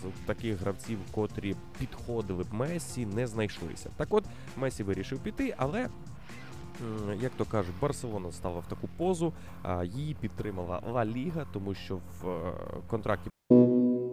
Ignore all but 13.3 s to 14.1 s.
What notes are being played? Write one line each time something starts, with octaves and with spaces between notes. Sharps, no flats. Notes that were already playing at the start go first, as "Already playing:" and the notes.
B2